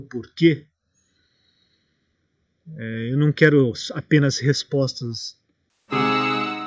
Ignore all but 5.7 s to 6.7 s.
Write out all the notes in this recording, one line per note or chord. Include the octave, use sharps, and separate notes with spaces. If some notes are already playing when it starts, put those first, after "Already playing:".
C3 G#3 D#4 G#4 F#5 E6